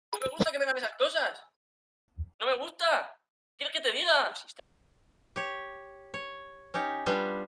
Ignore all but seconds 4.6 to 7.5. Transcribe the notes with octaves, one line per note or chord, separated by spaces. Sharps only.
G4 C#5
C#5
C#4 D#4 G4 C#5
G3 B3 D4 F4 G4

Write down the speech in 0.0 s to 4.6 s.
No me gusta que me hagan esas cosas. No me gusta. ¿Qué ¿Quieres que te diga?